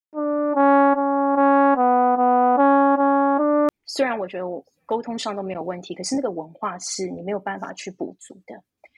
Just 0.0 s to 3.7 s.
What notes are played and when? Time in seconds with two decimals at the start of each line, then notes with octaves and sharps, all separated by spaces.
0.16 D4
0.56 C#4
0.95 C#4
1.36 C#4
1.76 B3
2.17 B3
2.58 C#4
2.98 C#4
3.39 D4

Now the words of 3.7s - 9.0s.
虽然我觉得我沟通上都没有问题，可是那个文化是你没有办法去补足的。